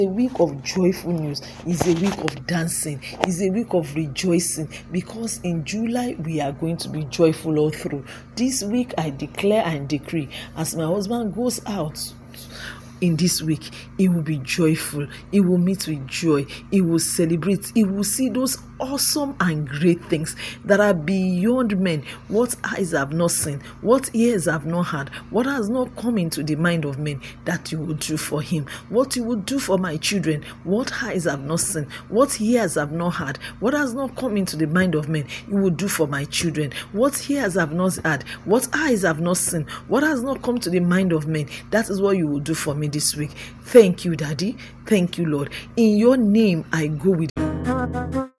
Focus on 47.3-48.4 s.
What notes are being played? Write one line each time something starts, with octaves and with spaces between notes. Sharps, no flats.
E2 C3 D#3 D#4
B3
C4
B3
B3
C4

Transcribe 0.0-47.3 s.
a week of joyful news. It's a week of dancing. It's a week of rejoicing because in July we are going to be joyful all through. This week I declare and decree as my husband goes out in this week, he will be joyful. He will meet with joy. He will celebrate. He will see those awesome and great things that are beyond men. What eyes have not seen, what ears have not heard, what has not come into the mind of men that you will do for him. What you will do for my children, what eyes have not seen, what ears have not heard, what has not come into the mind of men, you will do for my children. What ears have not heard, what eyes have not seen, what has not come to the mind of men, that is what you will do for me this week. Thank you, Daddy. Thank you, Lord. In your name, I go with